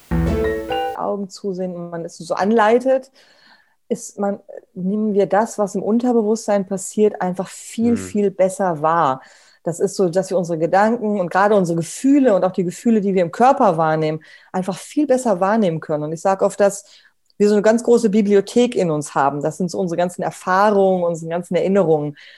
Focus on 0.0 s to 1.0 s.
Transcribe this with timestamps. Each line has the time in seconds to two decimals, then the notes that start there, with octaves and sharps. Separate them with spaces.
0.11 B1 E2
0.26 D#1 A3 E4 A4 C#5
0.44 A#6
0.69 B4 G5 F7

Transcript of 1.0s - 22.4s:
Augen zusehen und man es so anleitet, ist man, nehmen wir das, was im Unterbewusstsein passiert, einfach viel, mhm. viel besser wahr. Das ist so, dass wir unsere Gedanken und gerade unsere Gefühle und auch die Gefühle, die wir im Körper wahrnehmen, einfach viel besser wahrnehmen können. Und ich sage oft, dass wir so eine ganz große Bibliothek in uns haben. Das sind so unsere ganzen Erfahrungen, unsere ganzen Erinnerungen.